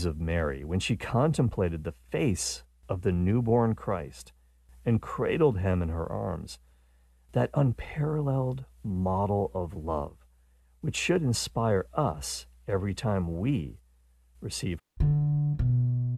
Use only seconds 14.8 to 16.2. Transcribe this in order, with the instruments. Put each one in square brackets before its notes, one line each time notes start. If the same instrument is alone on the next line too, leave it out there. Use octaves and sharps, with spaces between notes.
[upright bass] D3
B2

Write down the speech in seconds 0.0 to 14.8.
of Mary when she contemplated the face of the newborn Christ and cradled him in her arms, that unparalleled model of love, which should inspire us every time we receive